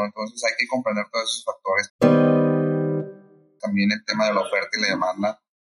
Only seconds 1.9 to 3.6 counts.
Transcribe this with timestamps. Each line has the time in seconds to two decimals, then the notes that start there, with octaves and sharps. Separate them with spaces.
2.01 D#3 G3 B3 B4 C5 D#5